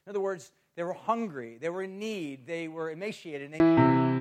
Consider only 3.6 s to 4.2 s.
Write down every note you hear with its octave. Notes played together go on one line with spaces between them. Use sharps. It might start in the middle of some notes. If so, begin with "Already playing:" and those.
Already playing: E3 E4
C3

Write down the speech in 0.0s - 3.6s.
In other words, they were hungry, they were in need, they were emaciated, and they